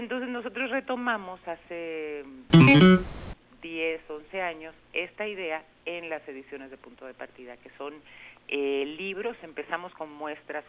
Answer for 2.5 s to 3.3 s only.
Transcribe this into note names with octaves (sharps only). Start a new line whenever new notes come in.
E3
C3
C#4
D3
F#3